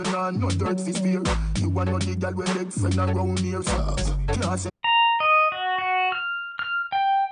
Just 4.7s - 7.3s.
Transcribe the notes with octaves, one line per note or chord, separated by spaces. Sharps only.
A#5
D#5
F#4
F#4
F6
F6
G5